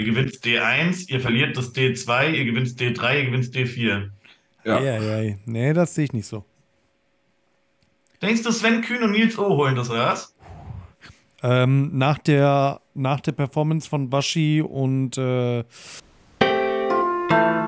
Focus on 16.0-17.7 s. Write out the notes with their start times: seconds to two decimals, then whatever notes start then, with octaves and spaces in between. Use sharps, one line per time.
16.41 A3 C4 G4
16.90 F4
17.31 E3 A3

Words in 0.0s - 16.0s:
Ihr gewinnt D1, ihr verliert das D2, ihr gewinnt D3, ihr gewinnt D4. Ja. Ja, ja, ja. Nee, das sehe ich nicht so. Denkst du, Sven Kühn und Nils O holen das, oder was? Ähm, nach, der, nach der Performance von Waschi und äh,